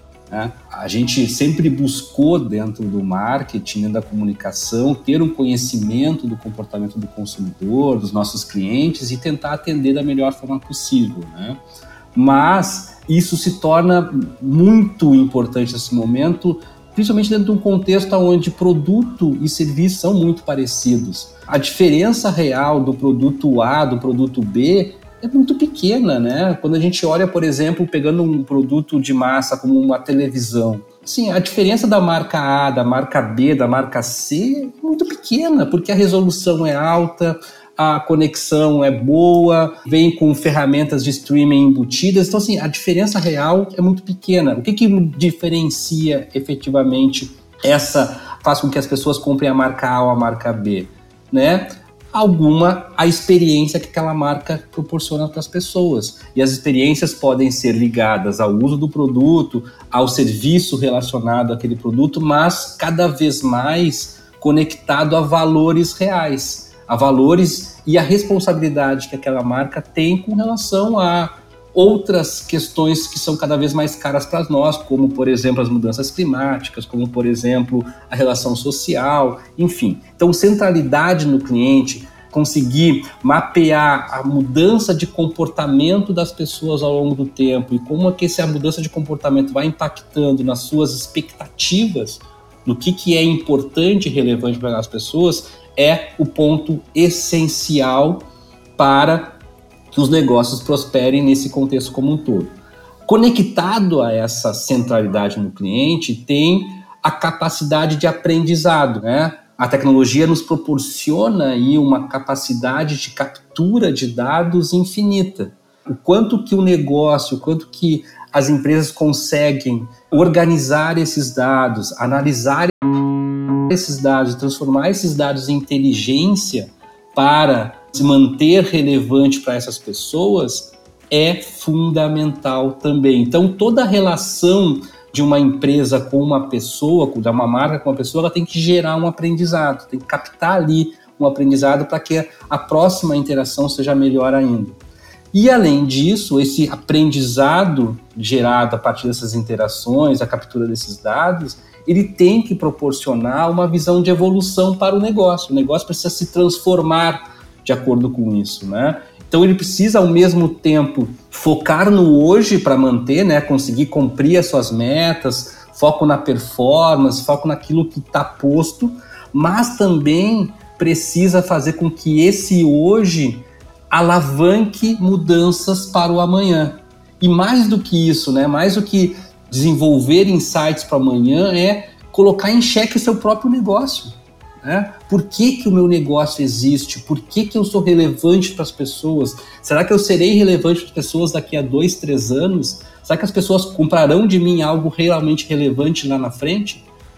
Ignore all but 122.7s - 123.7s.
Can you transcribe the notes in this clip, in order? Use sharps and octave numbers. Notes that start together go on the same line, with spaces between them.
C#3
C#3